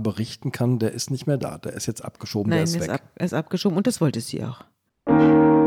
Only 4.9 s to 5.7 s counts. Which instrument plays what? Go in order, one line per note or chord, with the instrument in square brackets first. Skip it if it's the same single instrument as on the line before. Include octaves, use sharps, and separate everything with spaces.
[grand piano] D#3 A#3 C#4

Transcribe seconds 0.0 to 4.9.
berichten kann, der ist nicht mehr da. Der ist jetzt abgeschoben, Nein, der ist er weg. Ab, er ist abgeschoben und das wollte sie auch.